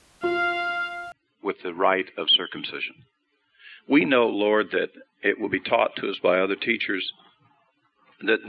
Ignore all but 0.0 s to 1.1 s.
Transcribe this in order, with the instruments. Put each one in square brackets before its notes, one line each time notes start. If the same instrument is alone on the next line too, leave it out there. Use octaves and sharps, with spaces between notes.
[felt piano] F4 [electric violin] F5 F6